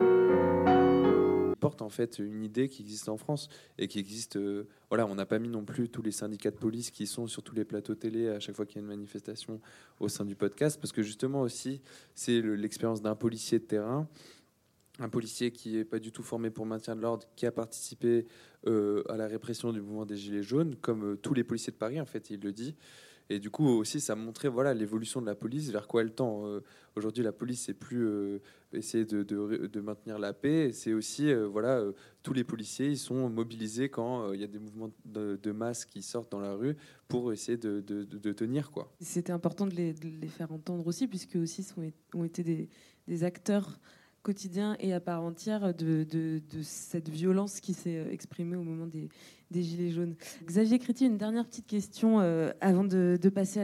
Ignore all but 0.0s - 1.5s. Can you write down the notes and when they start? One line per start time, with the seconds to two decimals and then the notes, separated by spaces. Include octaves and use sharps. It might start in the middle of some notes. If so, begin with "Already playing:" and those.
Already playing: B2 F#3 A#3 F#4
0.28 F#2 F3 B3
0.66 C#3 F3 B3 F#4 F#5
1.04 F#2 D#3 F#3 A#3 G#4 G#5